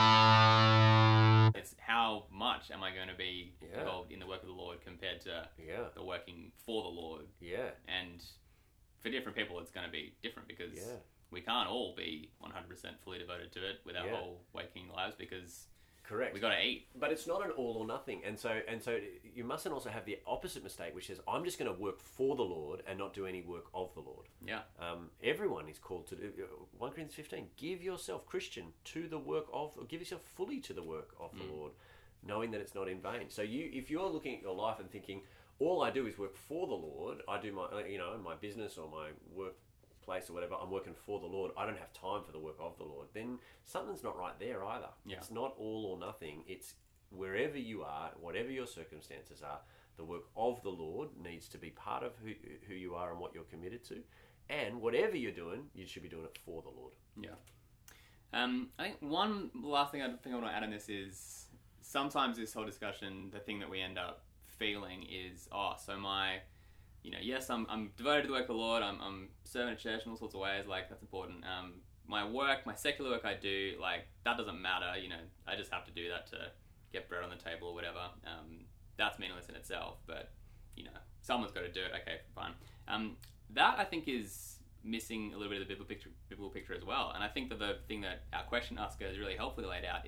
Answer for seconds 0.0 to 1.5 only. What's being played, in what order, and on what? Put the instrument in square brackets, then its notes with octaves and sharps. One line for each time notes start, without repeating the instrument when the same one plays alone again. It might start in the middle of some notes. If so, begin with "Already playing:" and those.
Already playing: [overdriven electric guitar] A2